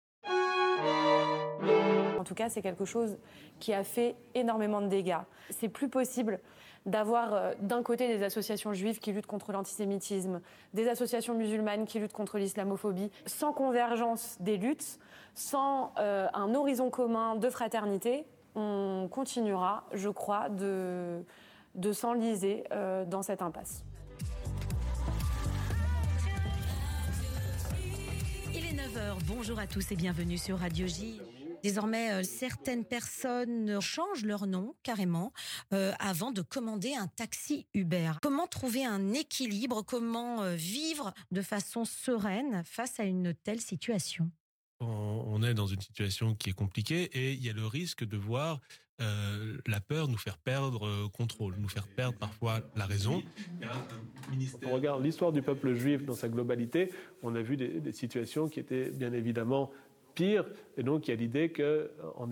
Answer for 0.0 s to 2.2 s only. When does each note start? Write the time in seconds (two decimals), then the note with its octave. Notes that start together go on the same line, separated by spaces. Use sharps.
0.23 F#4 G#5
0.79 D#3 D5 B5
1.60 E3 G3 A4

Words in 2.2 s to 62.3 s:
en tout cas, c'est quelque chose qui a fait énormément de dégâts. C'est plus possible d'avoir euh, d'un côté des associations juives qui luttent contre l'antisémitisme, des associations musulmanes qui luttent contre l'islamophobie, sans convergence des luttes, sans euh, un horizon commun de fraternité, on continuera, je crois, de, s'enliser euh, dans cette impasse. 9h, bonjour à tous et bienvenue sur Radio J. Désormais, euh, certaines personnes changent leur nom carrément euh, avant de commander un taxi Uber. Comment trouver un équilibre? Comment euh, vivre de façon sereine face à une telle situation? On est dans une situation qui est compliquée et il y a le risque de voir la peur nous faire perdre contrôle, nous faire perdre parfois la raison. Quand on regarde l'histoire du peuple juif dans sa globalité, on a vu des, situations qui étaient bien évidemment pire. Et donc, il y a l'idée qu'en